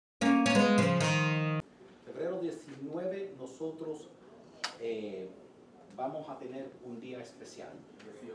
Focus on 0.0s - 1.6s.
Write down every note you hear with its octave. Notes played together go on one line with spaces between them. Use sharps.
A#3 C#4
C#4
G#3 B3
C#3 F3
D#3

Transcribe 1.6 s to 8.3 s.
Febrero 19 nosotros eh, vamos a tener un día especial.